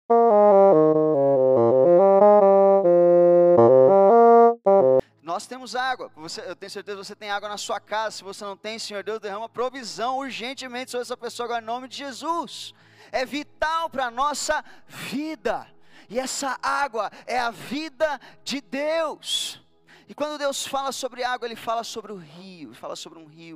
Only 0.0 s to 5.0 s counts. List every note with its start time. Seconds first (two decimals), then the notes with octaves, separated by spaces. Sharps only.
0.10 A#3
0.30 G#3
0.52 G3
0.73 D#3
0.95 D#3
1.15 C#3
1.36 C3
1.57 A#2
1.71 C3
1.85 F3
1.99 G3
2.21 G#3
2.41 G3
2.84 F3
3.57 A#2
3.68 C3
3.90 G3
4.10 A#3
4.66 G3
4.81 C3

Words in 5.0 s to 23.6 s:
Nós temos água. Você, eu tenho certeza que você tem água na sua casa. Se você não tem, Senhor Deus, derrama provisão urgentemente sobre essa pessoa agora, em nome de Jesus. É vital para a nossa vida. E essa água é a vida de Deus. E quando Deus fala sobre água, Ele fala sobre o rio, fala sobre um rio